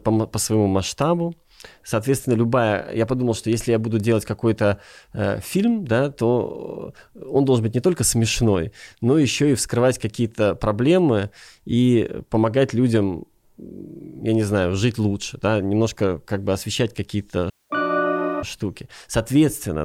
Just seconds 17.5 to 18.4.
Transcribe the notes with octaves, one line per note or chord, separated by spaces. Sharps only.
F3 D4 F#4 D5 D#5 D6 F#6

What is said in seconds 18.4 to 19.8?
штуки. Соответственно,